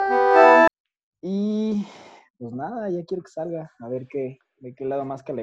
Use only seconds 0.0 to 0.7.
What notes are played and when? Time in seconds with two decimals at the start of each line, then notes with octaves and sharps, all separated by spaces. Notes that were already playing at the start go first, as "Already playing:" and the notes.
Already playing: G4
0.10 B3
0.35 E4 A5